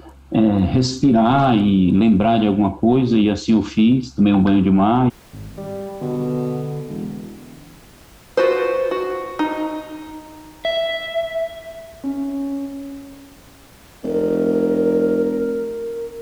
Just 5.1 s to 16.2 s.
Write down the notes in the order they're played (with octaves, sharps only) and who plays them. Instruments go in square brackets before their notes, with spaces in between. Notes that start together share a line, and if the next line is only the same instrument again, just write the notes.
[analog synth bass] G#1
G3
[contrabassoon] B2 [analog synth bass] D3
[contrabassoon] E1
[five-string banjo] F4 F#4 B4 C5
F#4
D#4
[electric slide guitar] E5
[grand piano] C#4
[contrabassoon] F1 [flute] A#4